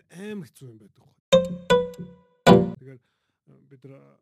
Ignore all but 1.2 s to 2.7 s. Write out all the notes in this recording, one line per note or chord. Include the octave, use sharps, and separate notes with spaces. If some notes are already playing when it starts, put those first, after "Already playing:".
C5
B4
A#2 G3 A#3 B4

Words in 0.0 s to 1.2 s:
Аим хэцүү юм байдаг байхгүй.